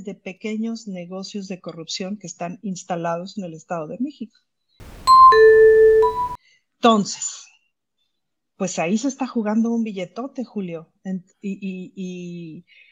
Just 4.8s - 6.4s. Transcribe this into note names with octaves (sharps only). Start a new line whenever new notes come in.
C6
A4
B5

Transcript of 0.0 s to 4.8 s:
de pequeños negocios de corrupción que están instalados en el Estado de México.